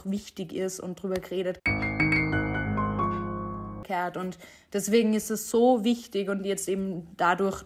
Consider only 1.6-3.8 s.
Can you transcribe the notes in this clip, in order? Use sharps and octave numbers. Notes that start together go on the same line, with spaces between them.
G#1 C#7
C7
D#3 C#7
C#7
C7
G#1 F#6
F#6
G#2
C6
F3 C#6